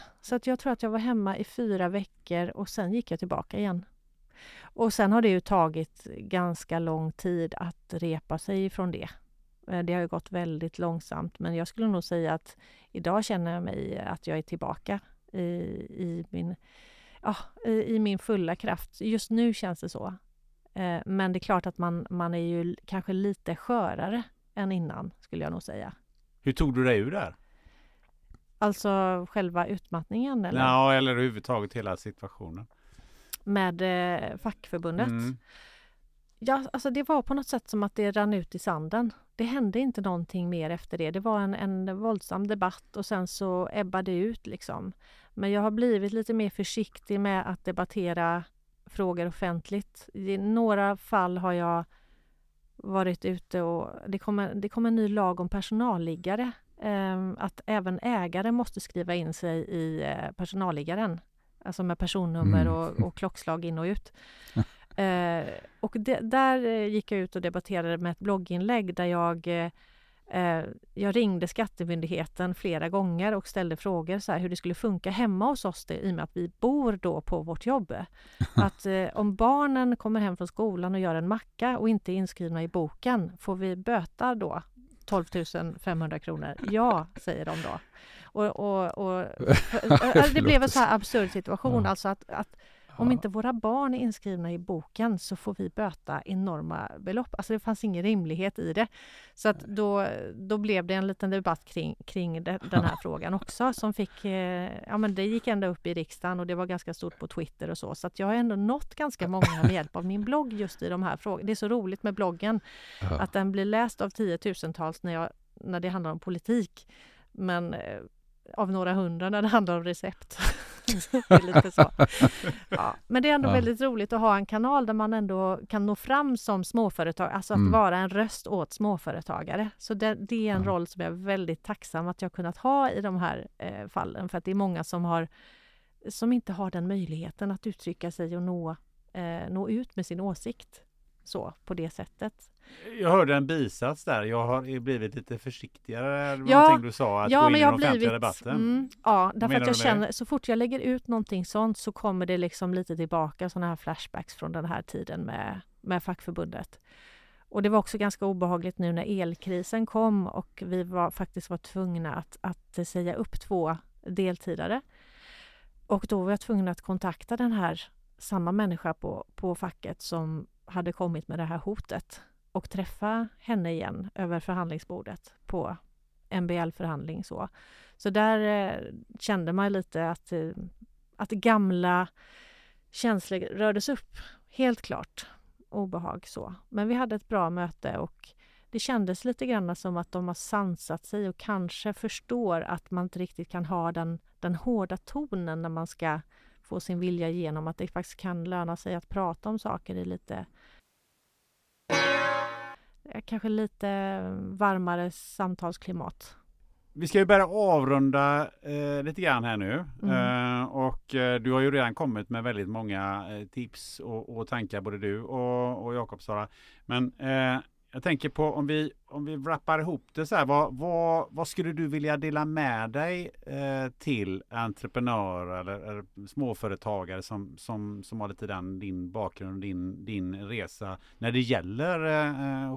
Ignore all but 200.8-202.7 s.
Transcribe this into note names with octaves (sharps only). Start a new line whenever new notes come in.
A#2 C#4